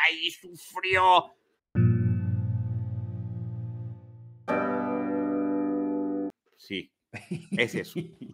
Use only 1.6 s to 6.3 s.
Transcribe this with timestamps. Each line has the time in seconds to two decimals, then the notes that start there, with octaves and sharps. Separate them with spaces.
1.75 G2 A#2 F3
4.48 G2 B2 D5 G5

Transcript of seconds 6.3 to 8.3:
Sí, es eso.